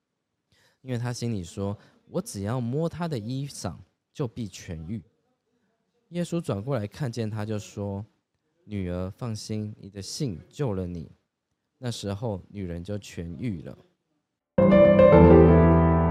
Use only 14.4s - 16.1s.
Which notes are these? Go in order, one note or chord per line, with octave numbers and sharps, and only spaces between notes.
G2 E3 C5
D5
D5
C5
E2 E3 A4
G4
E4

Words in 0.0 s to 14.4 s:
因为他心里说：“我只要摸他的衣裳，就必痊愈。”耶稣转过来看见他，就说。女儿，放心，你的信救了你。那时候，女人就痊愈了。